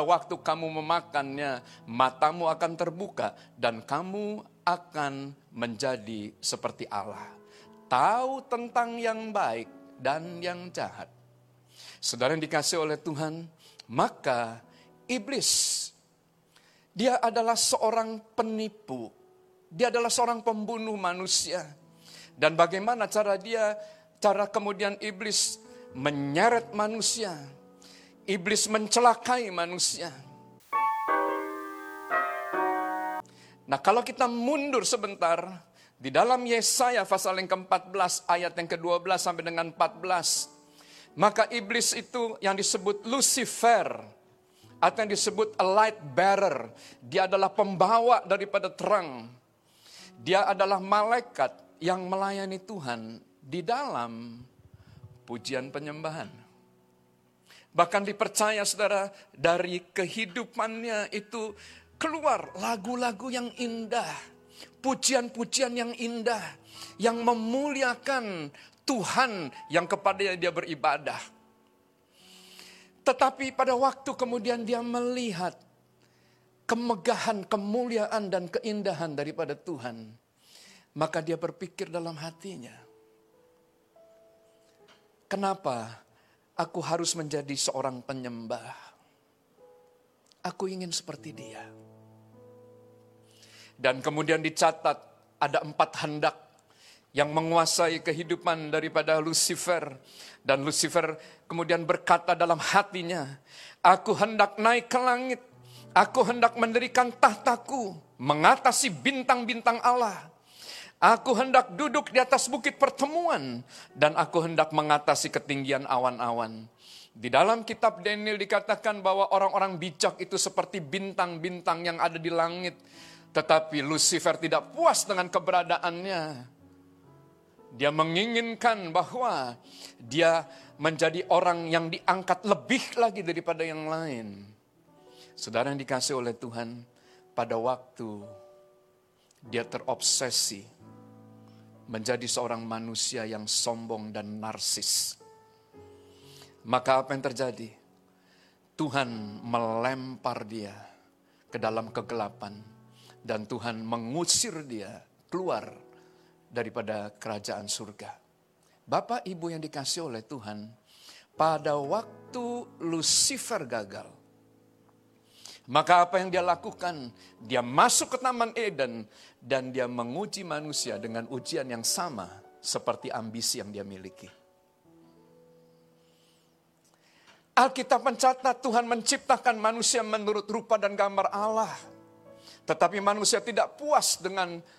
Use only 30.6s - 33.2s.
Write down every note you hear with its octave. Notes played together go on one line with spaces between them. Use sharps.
A5 C#6
D#4 G4 B4 C#5
C5
C5 D5 D#5 F5
F#3 D#4 F#4 F#5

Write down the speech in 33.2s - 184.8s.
Nah kalau kita mundur sebentar, di dalam Yesaya pasal yang ke-14 ayat yang ke-12 sampai dengan 14. Maka iblis itu yang disebut Lucifer. Atau yang disebut a light bearer. Dia adalah pembawa daripada terang. Dia adalah malaikat yang melayani Tuhan di dalam pujian penyembahan. Bahkan dipercaya saudara dari kehidupannya itu keluar lagu-lagu yang indah. Pujian-pujian yang indah. Yang memuliakan Tuhan yang kepada dia beribadah. Tetapi pada waktu kemudian dia melihat kemegahan, kemuliaan dan keindahan daripada Tuhan. Maka dia berpikir dalam hatinya. Kenapa Aku harus menjadi seorang penyembah. Aku ingin seperti dia. Dan kemudian dicatat ada empat hendak yang menguasai kehidupan daripada Lucifer. Dan Lucifer kemudian berkata dalam hatinya, Aku hendak naik ke langit, aku hendak mendirikan tahtaku, mengatasi bintang-bintang Allah. Aku hendak duduk di atas bukit pertemuan dan aku hendak mengatasi ketinggian awan-awan. Di dalam kitab Daniel dikatakan bahwa orang-orang bijak itu seperti bintang-bintang yang ada di langit. Tetapi Lucifer tidak puas dengan keberadaannya. Dia menginginkan bahwa dia menjadi orang yang diangkat lebih lagi daripada yang lain. Saudara yang dikasih oleh Tuhan, pada waktu dia terobsesi menjadi seorang manusia yang sombong dan narsis. Maka apa yang terjadi? Tuhan melempar dia ke dalam kegelapan dan Tuhan mengusir dia keluar daripada kerajaan surga. Bapak Ibu yang dikasih oleh Tuhan, pada waktu Lucifer gagal, maka apa yang dia lakukan? Dia masuk ke Taman Eden dan dia menguji manusia dengan ujian yang sama seperti ambisi yang dia miliki. Alkitab mencatat Tuhan menciptakan manusia menurut rupa dan gambar Allah. Tetapi manusia tidak puas dengan